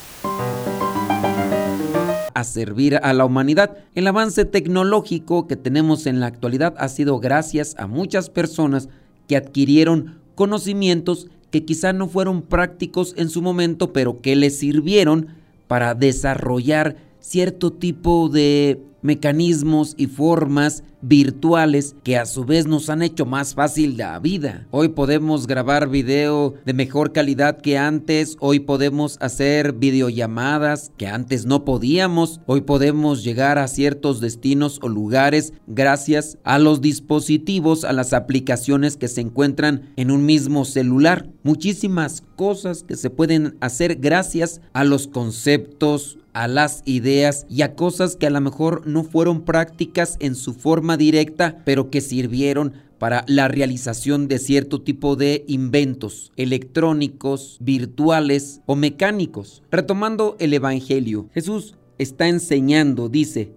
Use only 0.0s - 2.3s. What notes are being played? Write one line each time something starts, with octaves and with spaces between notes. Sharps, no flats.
G3 C6
B2
B2
G3
G3 C6
G#2 B5
G#2 G5
G3 G5
G2 F5
G3 D#5
G2
D#3
F3 D5
D#5